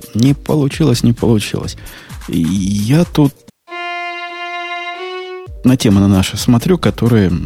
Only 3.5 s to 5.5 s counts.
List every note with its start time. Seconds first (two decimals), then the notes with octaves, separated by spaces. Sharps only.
3.70 F4
4.32 F4
4.96 F#4